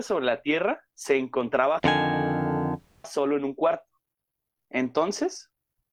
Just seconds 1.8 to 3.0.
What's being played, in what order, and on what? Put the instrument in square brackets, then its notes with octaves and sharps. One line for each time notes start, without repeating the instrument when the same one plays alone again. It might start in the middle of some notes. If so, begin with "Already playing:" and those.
[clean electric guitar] F2 D3 D#3 G#5